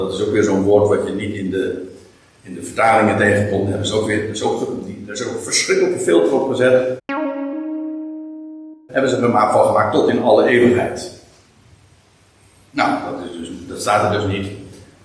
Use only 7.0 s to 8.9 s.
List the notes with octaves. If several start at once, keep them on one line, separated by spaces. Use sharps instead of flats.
C#4
D#4
C#4
D#4